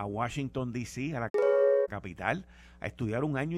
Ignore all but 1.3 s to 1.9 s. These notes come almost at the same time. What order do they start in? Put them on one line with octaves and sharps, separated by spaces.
G#4 B4 C#5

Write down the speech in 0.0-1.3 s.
Washington, D.C., a la